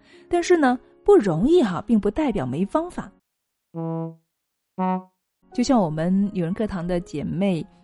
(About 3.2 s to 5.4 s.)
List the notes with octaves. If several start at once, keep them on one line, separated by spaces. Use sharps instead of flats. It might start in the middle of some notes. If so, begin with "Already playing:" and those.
E3
F#3